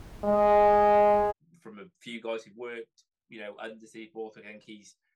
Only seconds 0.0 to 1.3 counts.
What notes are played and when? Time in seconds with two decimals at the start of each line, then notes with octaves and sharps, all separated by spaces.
0.25 G#3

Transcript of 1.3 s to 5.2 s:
from a few guys who've worked you know, under Steve Borthwick, I think he's